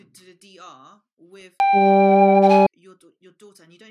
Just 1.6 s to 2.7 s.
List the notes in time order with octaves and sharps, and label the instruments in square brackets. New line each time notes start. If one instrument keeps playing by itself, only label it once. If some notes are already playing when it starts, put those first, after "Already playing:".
Already playing: [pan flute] G5
[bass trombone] G3
[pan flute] G5
G#5